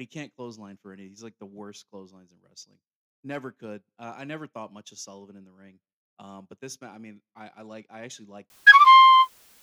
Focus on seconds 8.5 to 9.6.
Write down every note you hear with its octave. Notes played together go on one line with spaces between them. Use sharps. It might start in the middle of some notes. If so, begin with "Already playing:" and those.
G#6
C#6
D6
C6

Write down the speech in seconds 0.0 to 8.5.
he can't clothesline for any. He's like the worst clotheslines in wrestling. Never could. Uh, I never thought much of Sullivan in the ring. Um, but this, ma- I mean, I, I like. I actually like